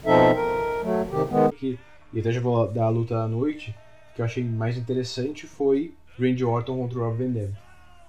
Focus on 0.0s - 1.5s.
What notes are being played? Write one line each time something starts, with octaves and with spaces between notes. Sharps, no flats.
B2 F3 C4 D#4 A4 E5
A#4
F#3 A3
C3 D#3 G4
D#3 G#3 B3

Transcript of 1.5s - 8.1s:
que. E até já vou dar a luta à noite, que eu achei mais interessante foi Randy Orton contra o Rob Van.